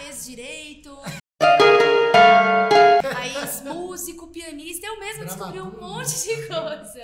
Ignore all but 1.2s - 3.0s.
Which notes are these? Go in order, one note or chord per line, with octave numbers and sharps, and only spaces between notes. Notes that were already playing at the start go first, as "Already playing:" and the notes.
D5 D#5 F5
G#4 A#4
A#4
G3 A3 F5
G#4 F5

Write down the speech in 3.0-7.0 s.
ex-músico, pianista. Eu mesmo descobri um monte de coisa.